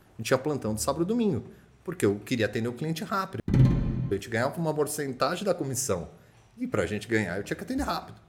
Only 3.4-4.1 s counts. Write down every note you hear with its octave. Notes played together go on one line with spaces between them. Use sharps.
G3
C3
F#3
G3
E3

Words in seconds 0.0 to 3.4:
A gente tinha plantão de sábado e domingo. Porque eu queria atender o cliente rápido.